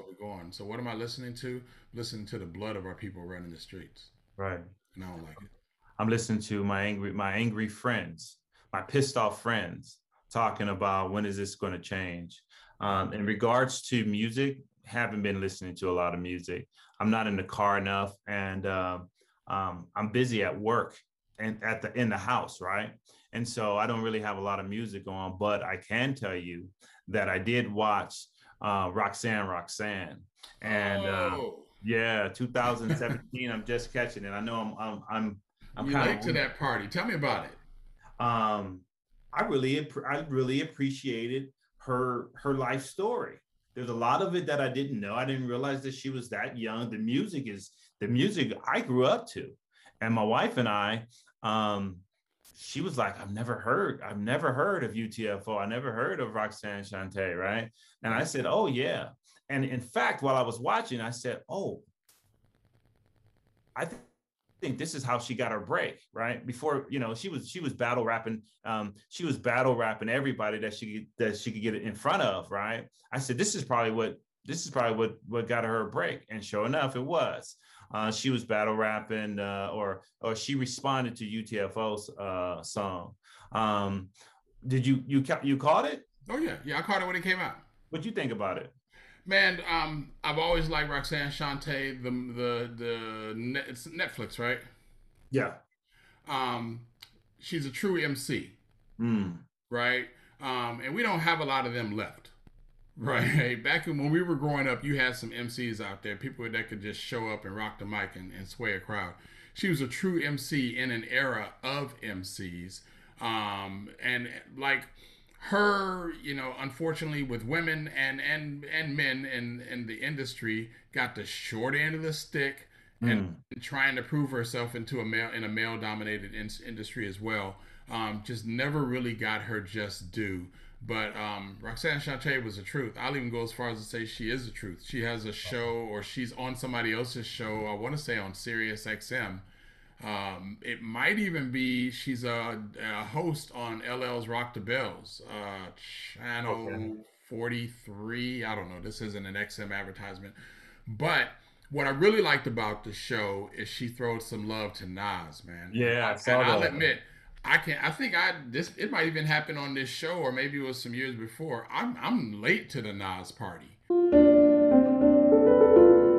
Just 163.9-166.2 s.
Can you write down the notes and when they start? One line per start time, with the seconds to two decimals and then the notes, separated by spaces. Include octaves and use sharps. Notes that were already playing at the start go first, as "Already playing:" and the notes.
Already playing: F4
164.12 D4
164.71 C4
165.01 D4
165.32 A4
165.46 B4
165.61 A4
165.76 F4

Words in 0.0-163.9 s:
what we're going. So what am I listening to? Listening to the blood of our people running the streets, Right. and I don't like it. I'm listening to my angry my angry friends, my pissed off friends talking about when is this going to change. Um, in regards to music, haven't been listening to a lot of music. I'm not in the car enough, and um, um, I'm busy at work and at the in the house, right? And so I don't really have a lot of music on. But I can tell you that I did watch uh, Roxanne, Roxanne, and uh, oh, yeah, 2017. I'm just catching it. I know I'm I'm I'm I'm kind late to that party. Tell me about it. um i really i really appreciated her her life story there's a lot of it that i didn't know i didn't realize that she was that young the music is the music i grew up to and my wife and i um she was like i've never heard i've never heard of utfo i never heard of roxanne shante right and i said oh yeah and in fact while i was watching i said oh i think think this is how she got her break, right? Before you know, she was she was battle rapping. Um, she was battle rapping everybody that she that she could get it in front of, right? I said, this is probably what this is probably what what got her a break, and sure enough, it was. Uh, she was battle rapping, uh, or or she responded to UTFO's uh, song. Um, did you you ca- you caught it? Oh yeah, yeah. I caught it when it came out. What'd you think about it? Man, um, I've always liked Roxanne Shante, the the the net, it's Netflix, right? Yeah. Um, she's a true MC, Mm. right? Um, and we don't have a lot of them left, right? Back when we were growing up, you had some MCs out there, people that could just show up and rock the mic and, and sway a crowd. She was a true MC in an era of MCs, um, and like her, you know, unfortunately with women and and and men in in the industry got the short end of the stick and trying to prove herself into a male in a male dominated in- industry as well. Um, just never really got her just due. But um, Roxanne Shante was the truth. I'll even go as far as to say she is the truth. She has a show, or she's on somebody else's show. I want to say on Sirius XM. Um, it might even be she's a, a host on LL's Rock the Bells, uh, channel Okay. 43. I don't know. This isn't an XM advertisement. But what I really liked about the show is she throws some love to Nas, man. Yeah, I and I'll admit, I can. I think I this. It might even happen on this show, or maybe it was some years before. I'm I'm late to the Nas party